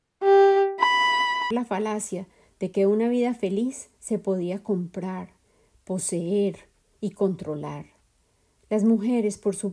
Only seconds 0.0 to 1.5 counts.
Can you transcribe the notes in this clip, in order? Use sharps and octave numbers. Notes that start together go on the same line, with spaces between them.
G4
B5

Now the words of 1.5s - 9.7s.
la falacia de que una vida feliz se podía comprar, poseer y controlar. Las mujeres, por su